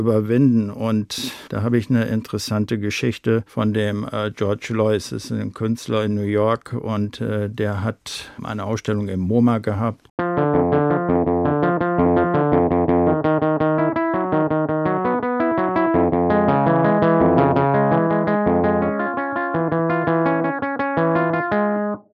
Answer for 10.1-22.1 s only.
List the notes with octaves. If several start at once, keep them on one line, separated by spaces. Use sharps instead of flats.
F3
D3
F2
D3
F3
F2
F2
D3
F3
F3
F2
F3
D3
F2
F2
F2
D#3
D#3
D#3
D#3
E4
E4
F#3
D#3
D#3
D#3
F#3
B3
B3
E4
F#3
E4
F2
F2
G#3
C#3
E3
G#3
E3
F2
C#3
C#3
G#3
E3
G#3
G#3
F2
G#3
C#4
F4
C#4
F4
E3
E3
F4
E3
C#4
C#4
C#4
C#4
E3
F4
F4
G#3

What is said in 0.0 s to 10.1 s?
überwinden. Und da habe ich eine interessante Geschichte von dem äh, George Lois, das ist ein Künstler in New York und äh, der hat eine Ausstellung im MoMA gehabt